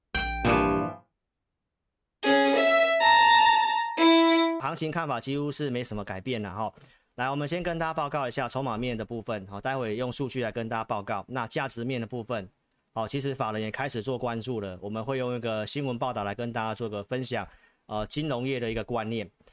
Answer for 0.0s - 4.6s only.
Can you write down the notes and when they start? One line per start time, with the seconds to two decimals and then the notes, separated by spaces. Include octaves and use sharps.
0.15 A#1 G5
0.45 G2 A#2 E3 F3
2.23 C#4 G#4
2.56 E5
3.00 A5 A#5
3.97 E4